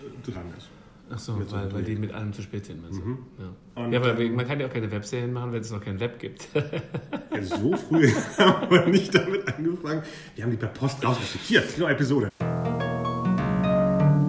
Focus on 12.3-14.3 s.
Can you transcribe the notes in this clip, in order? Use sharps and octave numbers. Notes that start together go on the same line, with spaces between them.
E1
A#3
C#5
C#6
F#3
C#2
D#5
D3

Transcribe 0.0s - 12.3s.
dran ist. Ach so, Mit so weil, weil die mit allem zu spät sind. meinst du? Ja. Und, ja, aber man kann ja auch keine Webserien machen, wenn es noch kein Web gibt. Ja, so früh haben wir nicht damit angefangen. Wir haben die per Post rausgeschickt. Hier, neue Episode.